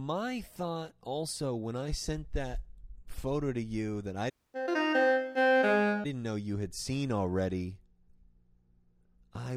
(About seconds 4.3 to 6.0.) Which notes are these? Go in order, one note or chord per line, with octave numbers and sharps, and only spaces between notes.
C4
F4
D#4
C4
C4
G#3